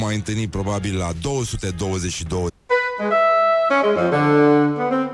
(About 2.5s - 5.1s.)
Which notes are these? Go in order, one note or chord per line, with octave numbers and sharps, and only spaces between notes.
B4
G#3
E5
C#4
G#3
F2
D3
B3
C4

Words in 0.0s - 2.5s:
mai întâlni probabil la 222